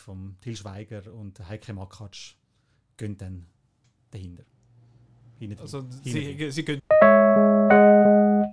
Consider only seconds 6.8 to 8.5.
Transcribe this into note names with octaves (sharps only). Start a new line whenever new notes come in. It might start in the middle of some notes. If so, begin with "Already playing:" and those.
D#5
G#3 C#5 E5
G#3
G#3 D#5 F#5
G#3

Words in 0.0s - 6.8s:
von Til Schweiger und Heike Makatsch, gehen dann dahinter. Hinten- Also hinten- sie, sie gehen